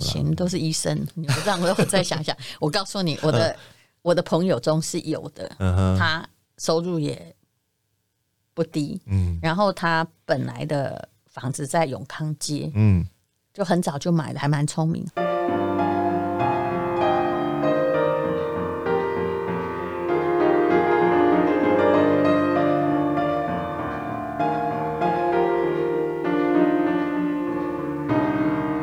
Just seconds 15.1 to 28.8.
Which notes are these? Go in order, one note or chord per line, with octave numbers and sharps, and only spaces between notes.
F3 D5 F5
G2
F3 F5 G#5
F3
C2 F5 G#5
F3
G#5
D2 D#5 G5
D3
D#3 C5 D#5
D#3 A#4 D5
F2
F2
F2 G4 A#4
F2
F2
F3
D#3 F4 G#4
D#3 D#4 G4
F2 F4 G#4
A#4
F4 G#4
F2
D4
F3 D#4
G#4 C5
G2 G#4 C5
A#4 D5
D3 C5 D#5
F3 C5 D#5
D3 D5 F5
D#2
D#3 D5 F5
F2
D2
D2
D#3 F5 G#5
D#2
F3 F5 G#5
F3 G4 A#4
D#3
D#3
F3 D4 F4
F3 D#4
F3 D4
F3
D#2
D3
C2 D#4
D#3